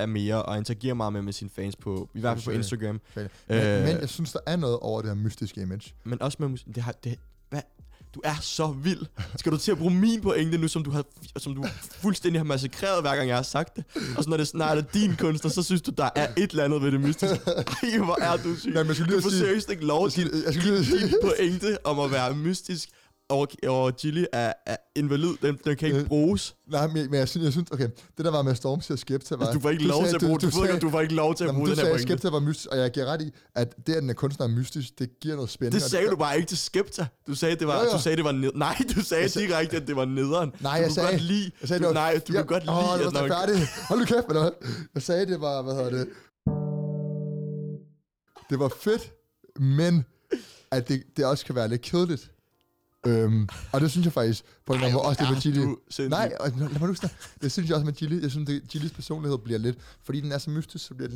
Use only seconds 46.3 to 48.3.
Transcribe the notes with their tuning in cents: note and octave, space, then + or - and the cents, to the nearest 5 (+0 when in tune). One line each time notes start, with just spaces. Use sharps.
D3 +25 G3 -35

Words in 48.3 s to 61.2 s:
det var fedt, men at det, det også kan være lidt kedeligt. Øhm, og det synes jeg faktisk, på en måde, også det er du sindssyg. Nej, og lad mig nu snakke. Det synes jeg også med Gilly. Jeg synes, det, Gillys personlighed bliver lidt, fordi den er så mystisk, så bliver den